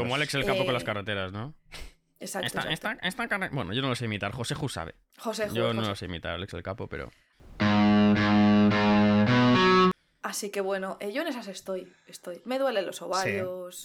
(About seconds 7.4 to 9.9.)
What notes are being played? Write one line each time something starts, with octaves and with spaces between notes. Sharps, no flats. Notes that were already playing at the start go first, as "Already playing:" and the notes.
G#2
G#2
G#2
B2
F#3